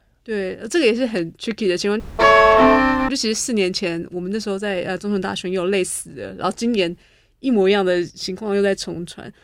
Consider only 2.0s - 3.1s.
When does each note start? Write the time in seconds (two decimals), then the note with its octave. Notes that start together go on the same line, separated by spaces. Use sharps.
2.19 A3 C#5
2.56 C4 D4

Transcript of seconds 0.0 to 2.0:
对，这个也是很 tricky 的情况。